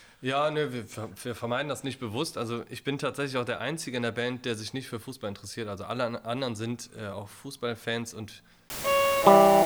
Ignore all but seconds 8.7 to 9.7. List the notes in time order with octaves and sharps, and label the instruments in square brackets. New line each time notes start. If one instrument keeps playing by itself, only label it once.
[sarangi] C#5
[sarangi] E3 [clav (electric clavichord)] G3